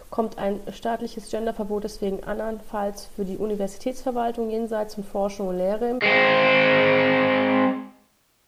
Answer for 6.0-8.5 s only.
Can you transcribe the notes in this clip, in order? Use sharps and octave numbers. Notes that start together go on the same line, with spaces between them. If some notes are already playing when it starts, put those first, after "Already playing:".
G#3 C4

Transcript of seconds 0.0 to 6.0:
kommt ein staatliches Genderverbot deswegen andernfalls für die Universitätsverwaltung jenseits von Forschung und Lehre in